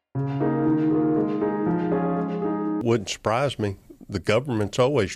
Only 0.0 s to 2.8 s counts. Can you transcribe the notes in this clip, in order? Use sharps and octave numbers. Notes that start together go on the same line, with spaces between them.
C#3
A#3 D#4 G#4
D#3
A#3 F4 G#4
G#3
D#4 G#4
F3
C#4 F4 G#4
G#3
D#4 G#4